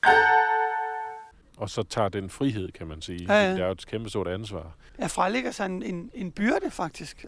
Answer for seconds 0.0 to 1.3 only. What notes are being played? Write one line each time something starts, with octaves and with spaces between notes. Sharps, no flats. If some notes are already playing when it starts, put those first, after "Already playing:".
A4 F#5 A#5 G6